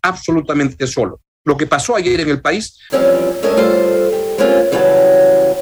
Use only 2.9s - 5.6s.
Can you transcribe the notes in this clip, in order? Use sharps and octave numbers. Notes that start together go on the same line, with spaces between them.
E2 G#2 F3 G3 C4 C#4
G2 A3 C#4 A#4 D#5 A5
G3 F4 A4 C5
G4
G#3 A#3 C4 C#4 F4 G4
C#3 E3 F#3 G3 F#5 A5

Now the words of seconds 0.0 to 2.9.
absolutamente solo. Lo que pasó ayer en el país